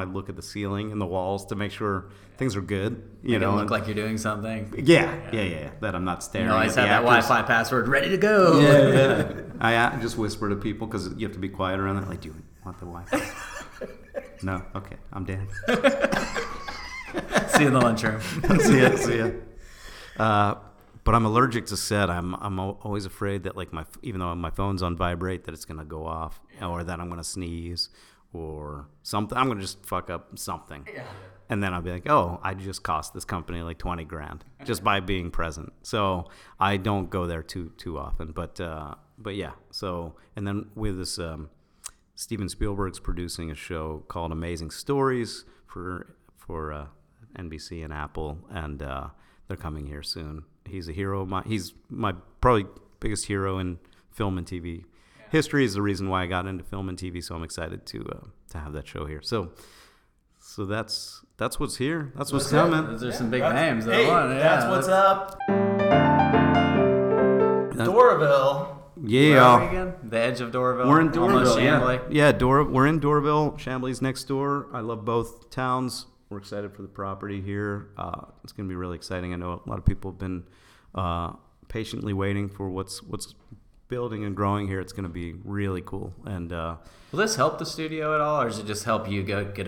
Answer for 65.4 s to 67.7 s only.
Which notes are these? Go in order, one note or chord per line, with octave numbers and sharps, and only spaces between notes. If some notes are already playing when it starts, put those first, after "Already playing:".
Already playing: G5
A2 G3
D5
F2 D3 A3 F5
A5
G5
F2 D3 A3 F5
F5
C3 G3 D5
A4
C3 G3 C5
A4